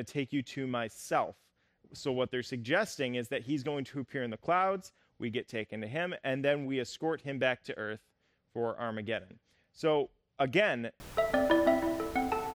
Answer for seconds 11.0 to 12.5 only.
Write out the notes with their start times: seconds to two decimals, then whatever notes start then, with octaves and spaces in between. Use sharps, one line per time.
11.17 A4 E5
11.33 C4 D5
11.50 E4 D5
11.66 C4 E5
11.82 E4
12.00 A4
12.15 C4 F#5
12.32 A4 A5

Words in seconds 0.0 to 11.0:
to take you to myself. So, what they're suggesting is that he's going to appear in the clouds, we get taken to him, and then we escort him back to earth for Armageddon. So again,